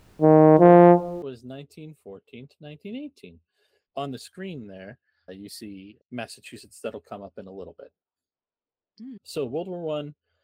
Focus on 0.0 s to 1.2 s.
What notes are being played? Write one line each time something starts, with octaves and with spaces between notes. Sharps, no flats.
D#3
F3